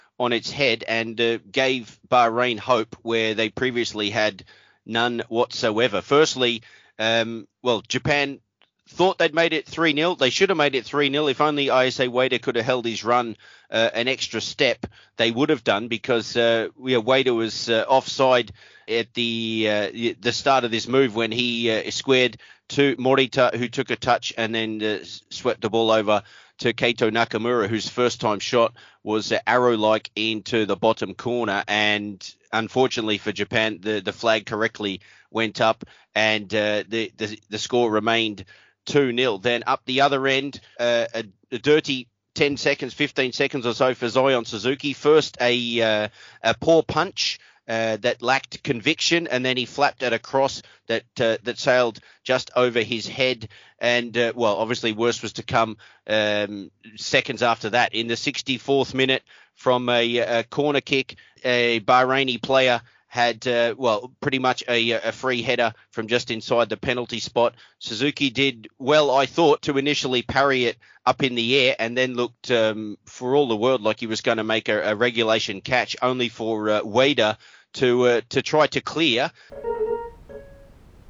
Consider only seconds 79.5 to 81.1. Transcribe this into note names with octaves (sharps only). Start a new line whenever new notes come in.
C#5
A#4
A4
A#4
C#5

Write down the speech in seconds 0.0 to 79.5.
on its head and uh, gave Bahrain hope where they previously had none whatsoever. Firstly, um, well, Japan thought they'd made it 3 0. They should have made it 3 0. If only Ayase Ueda could have held his run uh, an extra step, they would have done because uh, yeah, Ueda was uh, offside at the uh, the start of this move when he uh, squared to Morita, who took a touch and then uh, swept the ball over to Keito Nakamura, whose first time shot was arrow like into the bottom corner. And unfortunately for Japan, the, the flag correctly went up and uh, the, the, the score remained 2 0. Then up the other end, uh, a, a, dirty 10 seconds, 15 seconds or so for Zion Suzuki. First, a, uh, a poor punch. Uh, that lacked conviction, and then he flapped at a cross that uh, that sailed just over his head. And uh, well, obviously, worse was to come um, seconds after that. In the 64th minute, from a, a corner kick, a Bahraini player had uh, well pretty much a, a, free header from just inside the penalty spot. Suzuki did well, I thought, to initially parry it up in the air, and then looked um, for all the world like he was going to make a, a, regulation catch, only for uh, Ueda to uh, to try to clear.